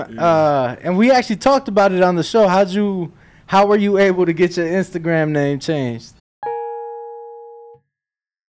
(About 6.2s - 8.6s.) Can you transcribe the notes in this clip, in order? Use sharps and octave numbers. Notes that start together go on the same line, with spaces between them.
A#4 G#5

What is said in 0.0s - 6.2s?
Uh, and we actually talked about it on the show. How'd you? How were you able to get your Instagram name changed?